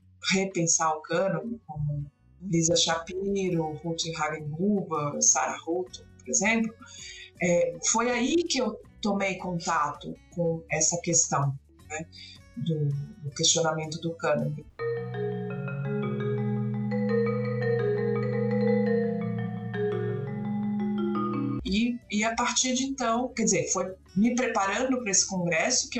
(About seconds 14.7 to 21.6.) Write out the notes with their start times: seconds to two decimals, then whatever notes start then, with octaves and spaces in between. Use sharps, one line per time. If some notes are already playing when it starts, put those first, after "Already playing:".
14.79 B2 A#4
14.97 F#3
15.14 F#3 G#4
15.32 F#3
15.50 C#3
15.68 C#3
15.85 G#3 G#4
16.03 B2 F#4
16.20 B2 G#4
16.38 G#3
16.57 B2
16.74 G#3
16.91 G#3 B4
17.09 B2 A#4
17.26 B2 B4
17.44 B2 B4
17.61 F#3 A#4
17.79 B2 G#4
17.97 G#3 A#4
18.16 B2
18.23 B4
18.33 G#3 A#4
18.51 G#3 B4
18.61 A#4
18.68 G#3 B4
18.86 F3 A#4
19.04 F3
19.21 A#2
19.39 F#3
19.56 A#2
19.74 F#3 G#4
19.92 A#2 F#4
20.09 C#3
20.27 G#3
20.45 G#3
20.63 G#3
20.80 G#3 F#4
20.98 G#3 F4
21.15 B2 D#4
21.33 B2 C#4